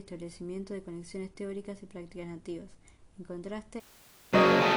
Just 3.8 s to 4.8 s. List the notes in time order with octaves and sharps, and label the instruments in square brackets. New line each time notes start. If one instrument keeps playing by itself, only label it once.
[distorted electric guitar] C#3 A#3 [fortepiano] F#3 C5 D#5
[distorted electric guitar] A3 G#4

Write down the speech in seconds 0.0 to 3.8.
establecimiento de conexiones teóricas y prácticas nativas, en contraste